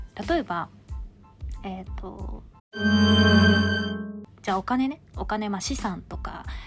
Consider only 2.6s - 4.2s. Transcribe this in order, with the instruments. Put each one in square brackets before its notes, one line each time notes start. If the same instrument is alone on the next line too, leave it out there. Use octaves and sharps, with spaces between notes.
[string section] F#2 G#3 A3 G6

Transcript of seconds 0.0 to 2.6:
例えばえっ、ー、と